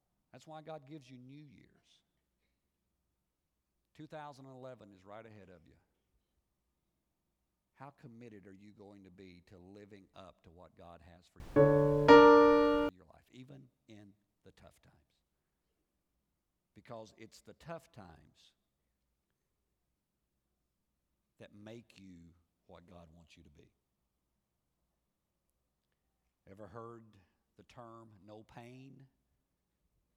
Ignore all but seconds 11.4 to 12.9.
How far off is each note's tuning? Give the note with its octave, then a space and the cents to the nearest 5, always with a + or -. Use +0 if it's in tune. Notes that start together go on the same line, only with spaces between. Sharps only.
D3 +0 C#5 +5
D4 +0 A#4 +0